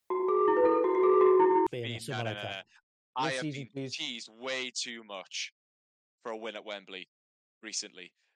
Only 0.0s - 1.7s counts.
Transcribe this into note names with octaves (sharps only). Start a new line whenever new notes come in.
F#4
G#4
E4
B4
A4
F#4
F#4
G#4
F#4
E4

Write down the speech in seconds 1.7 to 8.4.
Spain or somewhere no, like no, no, that? I This have season, been please. teased way too much for a win at Wembley recently